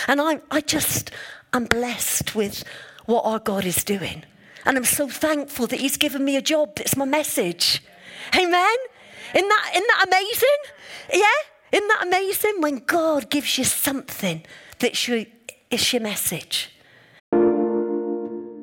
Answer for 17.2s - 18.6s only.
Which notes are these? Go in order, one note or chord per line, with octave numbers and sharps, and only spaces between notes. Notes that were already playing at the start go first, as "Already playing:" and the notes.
A3 D4 F4 A#4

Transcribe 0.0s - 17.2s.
And I, I just, I'm blessed with what our God is doing. And I'm so thankful that He's given me a job that's my message. Amen? Isn't that, isn't that amazing? Yeah? Isn't that amazing when God gives you something that's your, is your message?